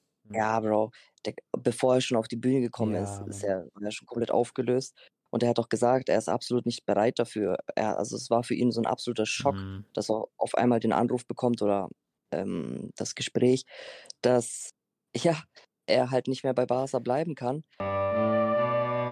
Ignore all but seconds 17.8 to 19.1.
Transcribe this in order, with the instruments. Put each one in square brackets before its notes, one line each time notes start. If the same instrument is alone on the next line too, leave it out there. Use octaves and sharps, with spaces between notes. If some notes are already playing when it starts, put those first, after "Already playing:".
Already playing: [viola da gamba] G2 [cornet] D5
[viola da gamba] A2
B2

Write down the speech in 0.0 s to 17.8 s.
mhm. ja, Bro, der, bevor er schon auf die Bühne gekommen ja, ist, ist er, er schon komplett aufgelöst. Und er hat auch gesagt, er ist absolut nicht bereit dafür. Er, also es war für ihn so ein absoluter Schock, mhm. dass er auf einmal den Anruf bekommt oder ähm, das Gespräch, dass ja, er halt nicht mehr bei Barca bleiben kann.